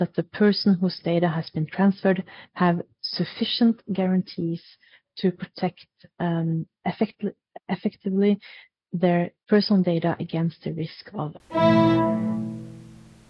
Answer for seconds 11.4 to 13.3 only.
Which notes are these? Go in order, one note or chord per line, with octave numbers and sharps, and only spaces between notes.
B1 A2 E3 E4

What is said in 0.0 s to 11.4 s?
that the person whose data has been transferred have sufficient guarantees to protect um, effect effectively their personal data against the risk of